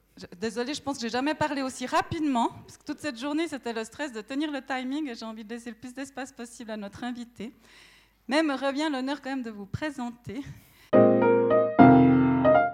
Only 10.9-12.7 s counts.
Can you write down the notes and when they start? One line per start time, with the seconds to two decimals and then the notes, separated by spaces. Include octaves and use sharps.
10.93 A#2 G#3 C4 D#5
11.22 A#4
11.50 D#5
11.79 F2 C3 D#3 F5
12.45 D#5
12.54 F5